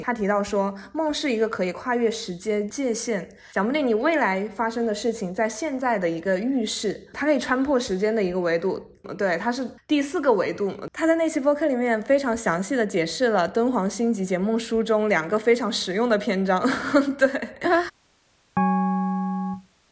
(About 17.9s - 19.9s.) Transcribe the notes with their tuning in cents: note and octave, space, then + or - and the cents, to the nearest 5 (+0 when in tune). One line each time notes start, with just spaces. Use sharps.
F#3 +35 G#5 -15 C#6 +0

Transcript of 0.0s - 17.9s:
他提到说，梦是一个可以跨越时间界限，讲不定你未来发生的事情，在现在的一个预示，它可以穿破时间的一个维度。对，它是第四个维度。他在那期播客里面非常详细的解释了敦煌星级解梦书中两个非常实用的篇章。对，